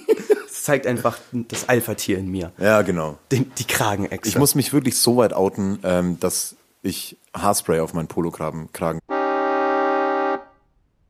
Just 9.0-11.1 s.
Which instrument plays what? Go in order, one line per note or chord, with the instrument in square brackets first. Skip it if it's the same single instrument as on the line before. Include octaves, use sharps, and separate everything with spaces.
[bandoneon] C#4 D#4 G4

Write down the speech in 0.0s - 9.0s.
Das zeigt einfach das Alpha-Tier in mir. ja, genau. Den, die Kragenechse. Ich muss mich wirklich so weit outen, ähm, dass ich Haarspray auf meinen Polokragen Kragen